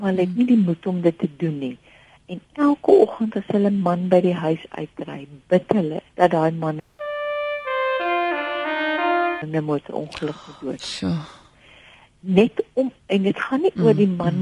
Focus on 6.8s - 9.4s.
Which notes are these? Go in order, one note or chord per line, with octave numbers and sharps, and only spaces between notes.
D5
C5
F4
D4
D#4
F4